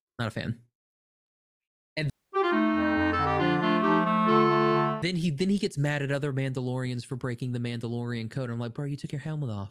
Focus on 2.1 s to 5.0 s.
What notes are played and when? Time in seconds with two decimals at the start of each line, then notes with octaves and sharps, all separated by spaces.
2.34 G4
2.43 F4
2.52 A3 D#4
2.74 F2
2.96 F2
3.13 D3 A4
3.26 G4
3.39 F3 D4 F4
3.61 A3 D4 F4
3.83 F3 D#4 G4
4.05 A3
4.27 D3 F4 A4
4.48 A3
4.71 D3